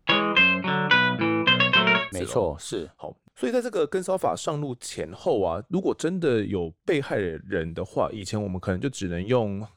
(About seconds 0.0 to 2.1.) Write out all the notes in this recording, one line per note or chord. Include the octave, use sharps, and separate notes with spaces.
E3 G#3 C#5
F#2 C5
D3 F#3
B1 B4
A2 E3
B1 C5
C#5
A#2 F#3 A3 C5
A#4
C#5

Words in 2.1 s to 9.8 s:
对，没错，是好。所以在这个跟骚法上路前后啊，如果真的有被害人的话，以前我们可能就只能用